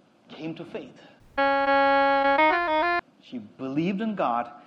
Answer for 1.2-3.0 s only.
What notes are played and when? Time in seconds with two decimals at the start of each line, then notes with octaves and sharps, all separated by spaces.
1.38 C#4
1.67 C#4
2.24 C#4
2.38 D#4
2.50 F#4
2.53 F4
2.67 D#4
2.82 F4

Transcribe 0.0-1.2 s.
came to faith.